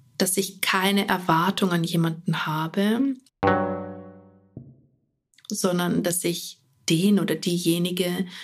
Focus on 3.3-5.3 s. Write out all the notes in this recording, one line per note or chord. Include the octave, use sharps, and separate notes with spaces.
G2 F#3